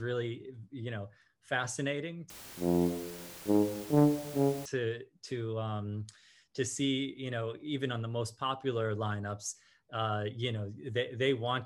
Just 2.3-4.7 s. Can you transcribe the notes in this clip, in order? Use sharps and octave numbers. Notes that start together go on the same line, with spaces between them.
F2
G#2
D3
C#3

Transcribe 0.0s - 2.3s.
really you know fascinating